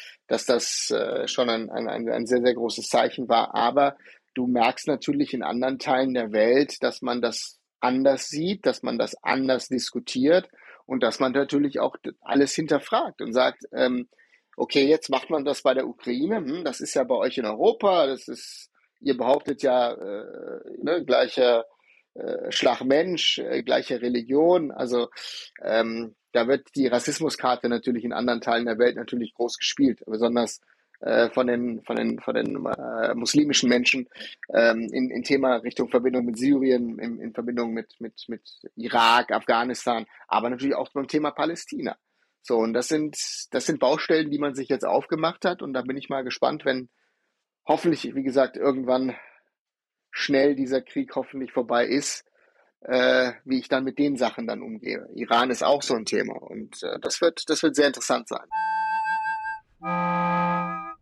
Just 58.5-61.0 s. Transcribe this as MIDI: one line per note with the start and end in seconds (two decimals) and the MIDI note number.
58.51 59.54 81
58.51 59.54 91
59.82 60.84 53
59.82 60.88 64
59.82 60.88 79
59.82 60.88 87